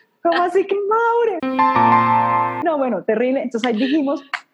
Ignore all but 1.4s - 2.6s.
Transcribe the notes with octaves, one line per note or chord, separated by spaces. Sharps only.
C4
A5 C6
A#2 A#5 D6
A5 C6